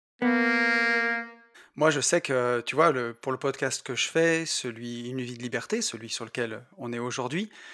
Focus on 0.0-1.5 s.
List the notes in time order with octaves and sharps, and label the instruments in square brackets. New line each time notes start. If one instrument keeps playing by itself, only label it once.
[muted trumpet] A#3 [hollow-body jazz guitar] B3 [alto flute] A#4